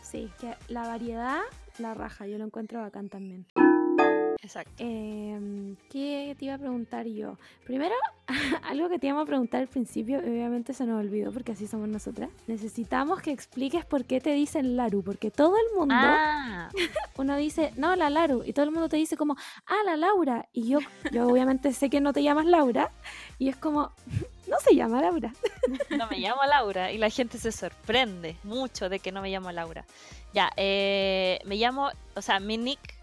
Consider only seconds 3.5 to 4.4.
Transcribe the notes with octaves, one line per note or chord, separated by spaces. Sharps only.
C#4 D#4 F4 A#4
A4 D5 E5 F#5 A5 D#6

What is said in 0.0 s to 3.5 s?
Sí, que la variedad, la raja, yo lo encuentro bacán también.